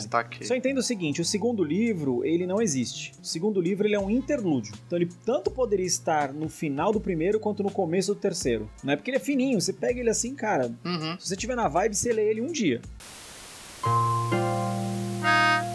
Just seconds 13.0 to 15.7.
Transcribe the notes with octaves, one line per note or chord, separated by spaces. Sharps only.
A#2 C6
G3 F4 C5
D#4 F5 G#6